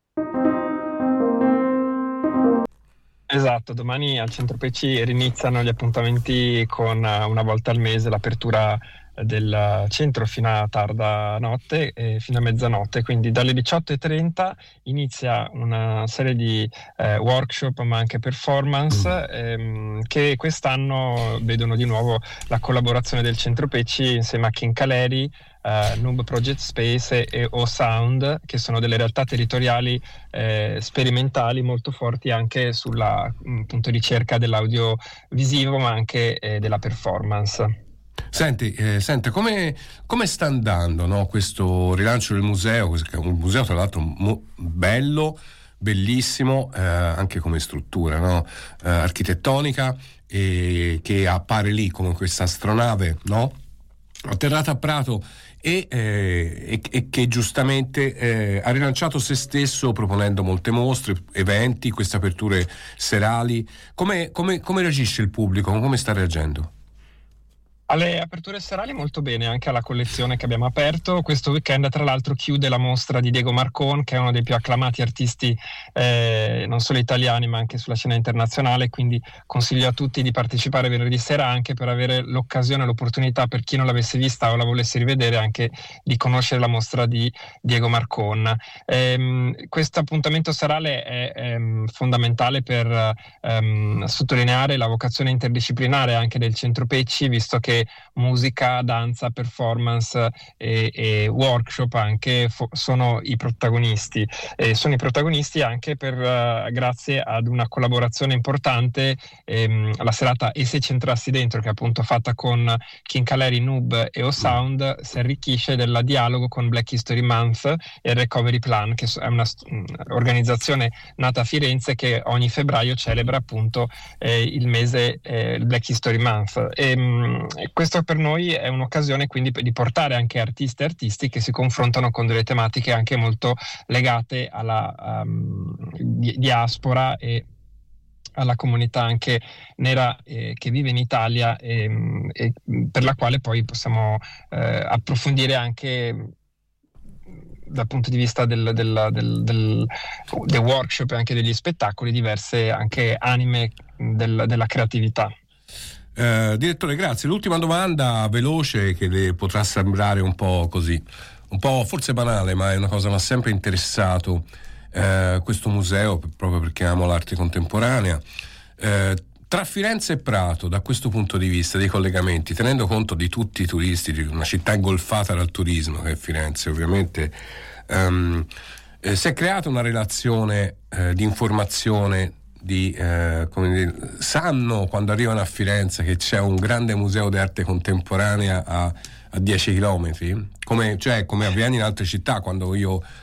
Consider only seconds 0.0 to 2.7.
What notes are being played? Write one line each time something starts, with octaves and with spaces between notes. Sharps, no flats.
D#4
C4
D#4
C4
A#3
C4
D#4
C4
A#3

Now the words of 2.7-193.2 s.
Esatto, domani al Centro Pecci riniziano gli appuntamenti con uh, una volta al mese l'apertura del centro fino a tarda notte, eh, fino a mezzanotte, quindi dalle 18.30 inizia una serie di eh, workshop ma anche performance mm. ehm, che quest'anno vedono di nuovo la collaborazione del centro Pecci insieme a King Caleri, Uh, Noob Project Space e O Sound, che sono delle realtà territoriali eh, sperimentali molto forti anche sulla mm, appunto, ricerca dell'audio visivo, ma anche eh, della performance. Senti, eh, senti come, come, sta andando no, questo rilancio del museo? Un museo tra l'altro mo- bello, bellissimo, eh, anche come struttura no? eh, architettonica, e che appare lì come questa astronave no? atterrata a Prato e, eh, e, e che giustamente eh, ha rilanciato se stesso proponendo molte mostre, eventi, queste aperture serali. Come, come, come reagisce il pubblico? Come sta reagendo? Alle aperture serali molto bene, anche alla collezione che abbiamo aperto. Questo weekend tra l'altro chiude la mostra di Diego Marcon, che è uno dei più acclamati artisti eh, non solo italiani ma anche sulla scena internazionale, quindi consiglio a tutti di partecipare venerdì sera anche per avere l'occasione l'opportunità per chi non l'avesse vista o la volesse rivedere anche di conoscere la mostra di Diego Marcon. Ehm, questo appuntamento serale è, è ehm, fondamentale per ehm, sottolineare la vocazione interdisciplinare anche del Centro Pecci, visto che musica, danza, performance e, e workshop anche fo- sono i protagonisti. E sono i protagonisti anche per, uh, grazie ad una collaborazione importante, ehm, la serata E se c'entrassi dentro, che è appunto fatta con King Caleri, Noob e O-Sound, si arricchisce del dialogo con Black History Month e Recovery Plan, che è un'organizzazione nata a Firenze che ogni febbraio celebra appunto eh, il mese eh, Black History Month. E, mh, questo per noi è un'occasione quindi di portare anche artisti e artisti che si confrontano con delle tematiche anche molto legate alla um, diaspora e alla comunità anche nera eh, che vive in Italia e, e, per la quale poi possiamo eh, approfondire anche dal punto di vista del, del, del, del, workshop e anche degli spettacoli diverse anche anime della creatività. Eh, direttore, grazie. L'ultima domanda veloce che le potrà sembrare un po' così, un po' forse banale, ma è una cosa che mi ha sempre interessato. Eh, questo museo, proprio perché amo l'arte contemporanea. Eh, tra Firenze e Prato, da questo punto di vista, dei collegamenti, tenendo conto di tutti i turisti, di una città ingolfata dal turismo, che è Firenze ovviamente, um, eh, si è creata una relazione eh, di informazione di, eh, dire, sanno quando arrivano a Firenze che c'è un grande museo di arte contemporanea a, a 10 km, come, cioè, come avviene in altre città, quando io